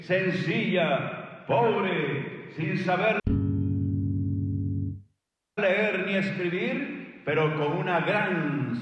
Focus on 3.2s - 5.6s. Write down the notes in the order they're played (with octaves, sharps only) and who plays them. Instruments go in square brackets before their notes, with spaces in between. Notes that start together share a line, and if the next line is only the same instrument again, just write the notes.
[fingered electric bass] D2 G2 A#2 C#3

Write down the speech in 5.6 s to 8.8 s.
leer ni escribir, pero con una gran